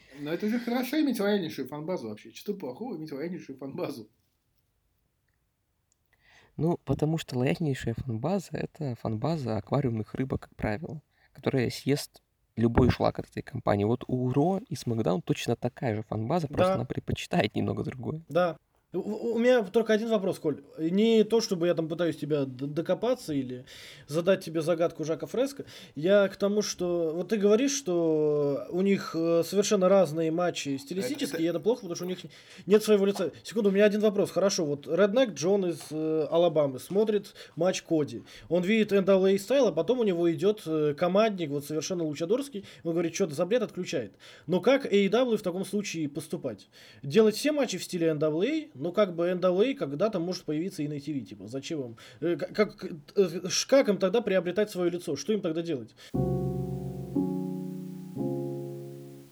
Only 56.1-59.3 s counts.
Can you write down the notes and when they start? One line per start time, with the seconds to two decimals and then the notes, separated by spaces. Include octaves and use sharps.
56.14 C#2 C3 F#3 C4 F#4
57.15 D#3 F#3 C#4
58.16 C#3 G#3 C4 F4